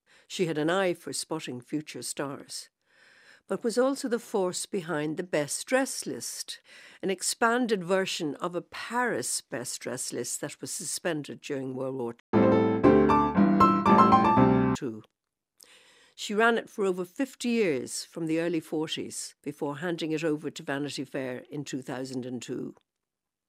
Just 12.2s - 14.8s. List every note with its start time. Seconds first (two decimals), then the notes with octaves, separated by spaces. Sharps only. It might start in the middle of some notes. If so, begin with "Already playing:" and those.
12.33 A1 A2 G3 C4 A4
12.43 C5
12.52 A4
12.83 D2 D3 A3 C4 G4 C5
13.09 A5 D6
13.35 G1 G2 E3
13.60 C6 E6
13.86 A1 A2 G3 A5 D6
13.98 C6 E6
14.12 G5 C6
14.24 A5 D6
14.37 D2 C3 G3 C4